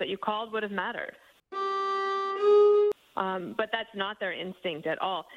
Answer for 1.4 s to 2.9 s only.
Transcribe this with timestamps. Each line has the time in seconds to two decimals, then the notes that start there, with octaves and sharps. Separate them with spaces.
1.53 G4
2.38 G#4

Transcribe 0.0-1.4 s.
That you called would have mattered.